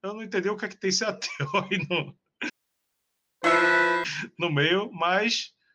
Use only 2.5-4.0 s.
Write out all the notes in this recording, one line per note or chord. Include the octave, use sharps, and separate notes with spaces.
F3 E4 B4 E5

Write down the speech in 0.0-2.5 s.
Eu não entendi o que é que tem esse ateu aí no,